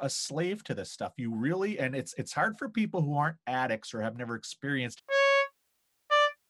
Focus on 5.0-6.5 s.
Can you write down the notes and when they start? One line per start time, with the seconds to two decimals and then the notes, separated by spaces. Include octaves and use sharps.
5.11 C#5
6.11 D5